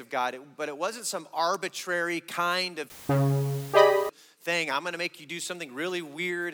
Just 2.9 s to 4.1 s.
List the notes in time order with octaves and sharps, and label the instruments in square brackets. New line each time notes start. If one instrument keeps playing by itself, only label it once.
[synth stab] C#3
G4 G#4 D5 D#5 B5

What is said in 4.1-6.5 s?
thing. I'm going to make you do something really weird